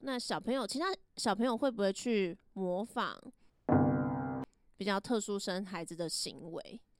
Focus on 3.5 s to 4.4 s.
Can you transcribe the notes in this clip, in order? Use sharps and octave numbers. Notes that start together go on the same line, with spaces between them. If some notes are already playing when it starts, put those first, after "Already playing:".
G1 C2